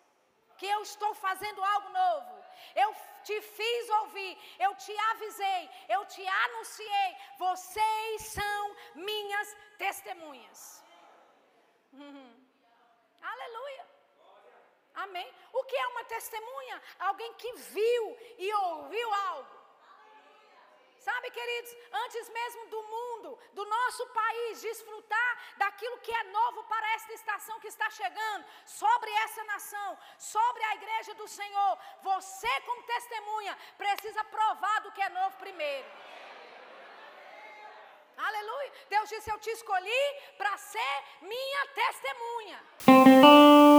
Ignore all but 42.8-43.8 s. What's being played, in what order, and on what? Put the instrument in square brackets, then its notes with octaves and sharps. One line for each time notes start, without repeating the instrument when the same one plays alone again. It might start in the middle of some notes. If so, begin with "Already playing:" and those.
[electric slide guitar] C4
C4
D4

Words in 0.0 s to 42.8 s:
Que eu estou fazendo algo novo. Eu te fiz ouvir, eu te avisei, eu te anunciei. Vocês são minhas testemunhas. Uhum. Aleluia. Amém? O que é uma testemunha? Alguém que viu e ouviu algo. Sabe, queridos, antes mesmo do mundo, do nosso país, desfrutar daquilo que é novo para esta estação que está chegando, sobre essa nação, sobre a igreja do Senhor, você, como testemunha, precisa provar do que é novo primeiro. Aleluia. Deus disse: Eu te escolhi para ser minha testemunha.